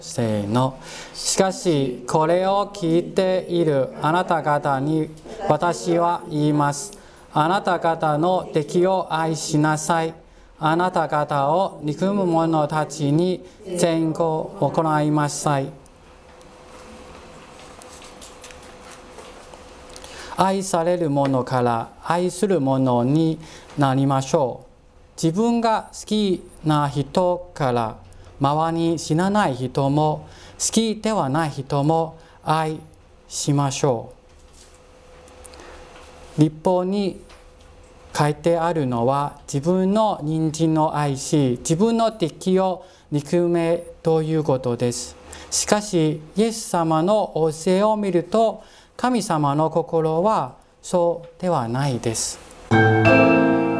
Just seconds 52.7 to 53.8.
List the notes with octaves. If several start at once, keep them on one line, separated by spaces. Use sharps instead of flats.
A2 A4 F#5 G5 G6
E3 A#3 C4 E7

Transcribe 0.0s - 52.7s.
せーの。しかしこれを聞いているあなた方に私は言います。あなた方の敵を愛しなさい。あなた方を憎む者たちに善行を行いなさい。愛される者から愛する者になりましょう。自分が好きな人から周りに死なない人も好きではない人も愛しましょう。立法に書いてあるのは自分の人参を愛し自分の敵を憎めということですしかしイエス様の教えを見ると神様の心はそうではないです